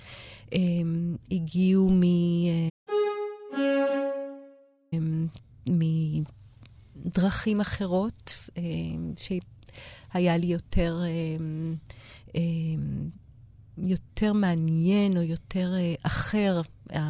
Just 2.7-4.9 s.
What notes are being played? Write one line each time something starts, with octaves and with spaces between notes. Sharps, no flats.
G#4
C#4